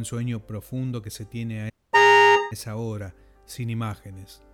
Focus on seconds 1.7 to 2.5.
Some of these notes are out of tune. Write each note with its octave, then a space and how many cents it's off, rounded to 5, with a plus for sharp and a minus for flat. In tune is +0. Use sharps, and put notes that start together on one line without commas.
G#4 -30 A#5 -10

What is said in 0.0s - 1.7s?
sueño profundo que se tiene a